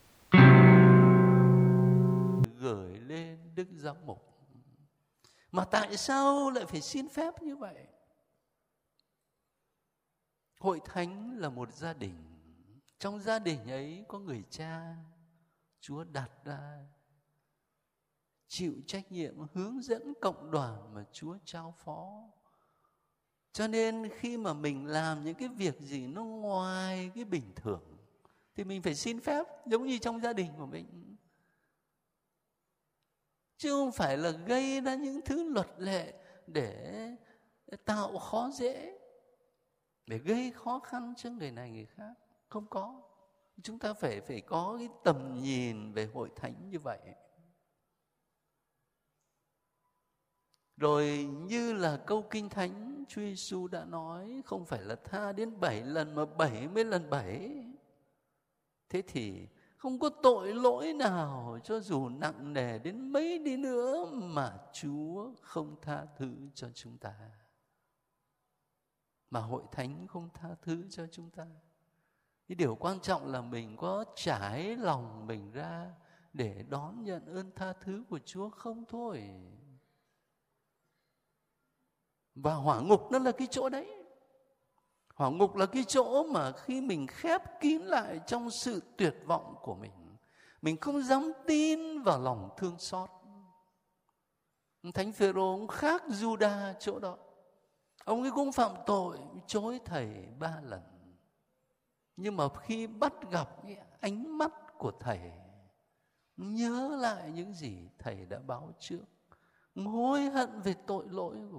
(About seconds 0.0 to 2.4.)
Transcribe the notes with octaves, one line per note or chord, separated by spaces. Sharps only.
C3 F#3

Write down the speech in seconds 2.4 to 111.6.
gửi lên đức giám mục. Mà tại sao lại phải xin phép như vậy? Hội thánh là một gia đình trong gia đình ấy có người cha, chúa đặt ra chịu trách nhiệm, hướng dẫn cộng đoàn mà chúa trao phó. Cho nên khi mà mình làm những cái việc gì nó ngoài cái bình thường, thì mình phải xin phép, giống như trong gia đình của mình. Chứ không phải là gây ra những thứ luật lệ để tạo khó dễ, để gây khó khăn cho người này, người khác không có chúng ta phải phải có cái tầm nhìn về hội thánh như vậy rồi như là câu kinh thánh, Chúa Giêsu đã nói, không phải là tha đến bảy lần mà bảy mươi lần bảy thế thì không có tội lỗi nào cho dù nặng nề đến mấy đi nữa mà Chúa không tha thứ cho chúng ta. Mà hội thánh không tha thứ cho chúng ta. Cái điều quan trọng là mình có trải lòng mình ra để đón nhận ơn tha thứ của Chúa không thôi. Và hỏa ngục nó là cái chỗ đấy. Hỏa ngục là cái chỗ mà khi mình khép kín lại trong sự tuyệt vọng của mình mình không dám tin vào lòng thương xót. Thánh phêrô cũng khác juda chỗ đó. Ông ấy cũng phạm tội, chối thầy ba lần nhưng mà khi bắt gặp cái ánh mắt của thầy nhớ lại những gì thầy đã báo trước. Hối hận về tội lỗi của